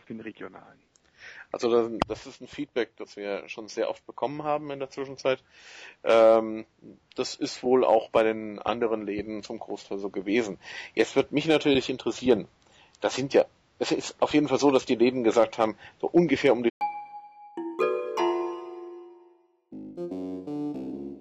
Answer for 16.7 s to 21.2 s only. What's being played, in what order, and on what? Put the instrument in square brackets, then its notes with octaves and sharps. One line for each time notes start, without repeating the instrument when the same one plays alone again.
[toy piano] G#5
E4
F#4 A4 B4 D5
F4 E5 F#5 A5 A#5 C6
[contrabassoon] G#1
F3
F#2
D3
C2
C#2